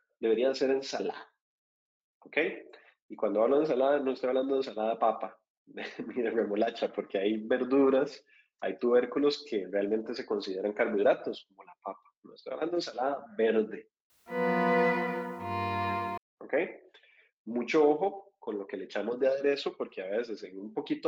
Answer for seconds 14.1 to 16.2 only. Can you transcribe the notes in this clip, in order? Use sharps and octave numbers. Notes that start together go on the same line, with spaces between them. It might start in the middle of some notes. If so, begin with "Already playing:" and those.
F3 F#3 B3 F4 A#4 B4
G2 A#3 F4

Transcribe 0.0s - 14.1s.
debería ser ensalada. ¿Ok? Y cuando hablo de ensalada, no estoy hablando de ensalada papa, ni de remolacha, porque hay verduras, hay tubérculos que realmente se consideran carbohidratos, como la papa. No estoy hablando de ensalada verde.